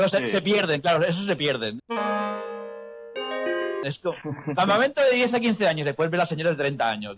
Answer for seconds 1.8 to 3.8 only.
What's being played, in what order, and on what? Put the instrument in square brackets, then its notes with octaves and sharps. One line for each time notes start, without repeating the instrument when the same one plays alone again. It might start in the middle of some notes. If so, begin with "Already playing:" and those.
[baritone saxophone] A#3
[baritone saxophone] G#3 [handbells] D5
[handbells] C5
A#4 D5
[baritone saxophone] C4 [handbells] G#4 C5
[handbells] C5 D#5
F4
G4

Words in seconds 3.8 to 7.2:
Es como, campamento de 10 a 15 años, después ve a las señoras de 30 años.